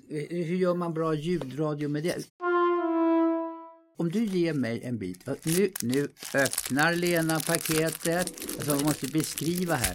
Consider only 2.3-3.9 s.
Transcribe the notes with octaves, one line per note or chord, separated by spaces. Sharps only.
F4
E4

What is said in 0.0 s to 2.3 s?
hur gör man bra ljudradio med det?